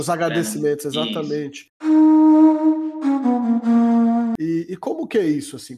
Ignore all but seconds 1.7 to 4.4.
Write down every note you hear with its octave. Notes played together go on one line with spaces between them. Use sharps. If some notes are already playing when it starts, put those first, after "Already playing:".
D#4
C#4
B3
A#3
A#3